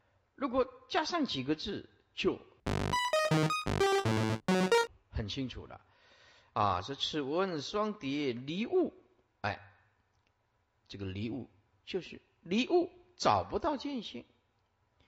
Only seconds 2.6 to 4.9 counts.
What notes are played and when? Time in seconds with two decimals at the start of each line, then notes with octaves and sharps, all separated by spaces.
2.67 G1
2.93 B5
3.13 D#5
3.31 D#3
3.50 D#6
3.66 G1
3.80 G4
4.05 A2
4.48 F#3
4.72 A#4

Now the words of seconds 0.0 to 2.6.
如果加上几个字就